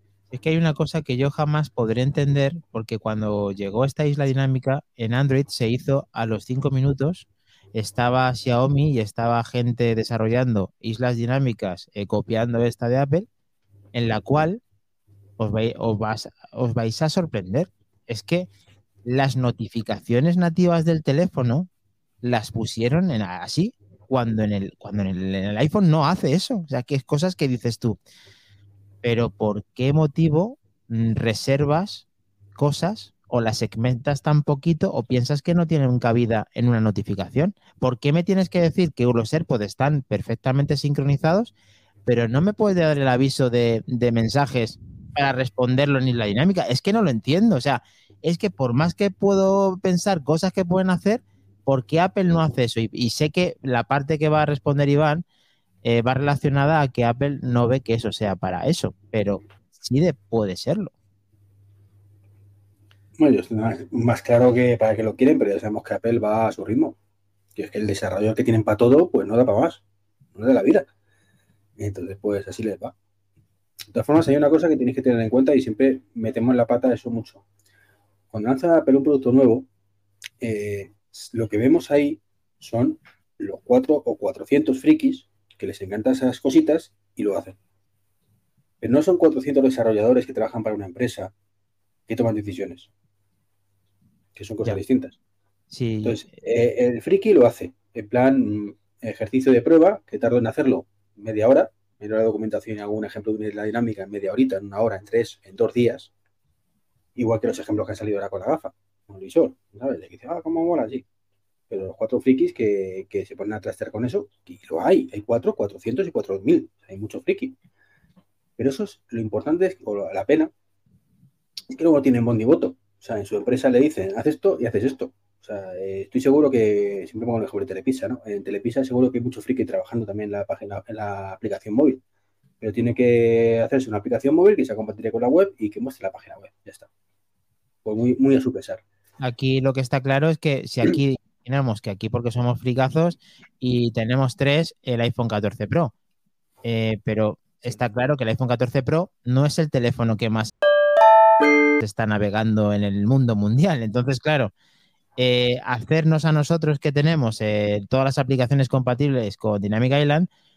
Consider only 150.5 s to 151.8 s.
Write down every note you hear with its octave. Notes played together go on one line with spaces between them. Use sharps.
D5
E5 A5
D4 A4 G6 C7